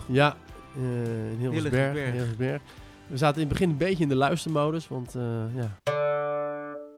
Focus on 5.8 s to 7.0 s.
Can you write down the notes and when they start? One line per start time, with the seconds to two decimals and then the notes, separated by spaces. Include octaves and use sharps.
5.87 D3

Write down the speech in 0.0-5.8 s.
Ja, uh, in Hilversberg. Hilversberg. We zaten in het begin een beetje in de luistermodus, want ja...